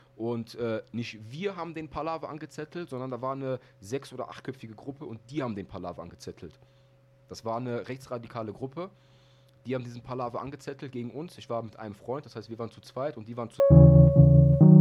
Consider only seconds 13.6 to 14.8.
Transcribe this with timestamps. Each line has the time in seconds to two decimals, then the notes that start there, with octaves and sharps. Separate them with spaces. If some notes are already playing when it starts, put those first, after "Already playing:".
Already playing: C#5
13.70 D#2 C#3 E3
14.16 D#2 C#3 E3
14.61 D#3 F#3